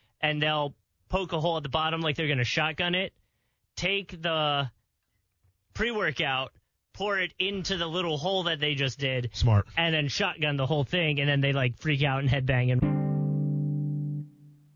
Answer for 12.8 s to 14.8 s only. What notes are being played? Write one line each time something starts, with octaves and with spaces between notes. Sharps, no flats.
D3 G3 C4 D4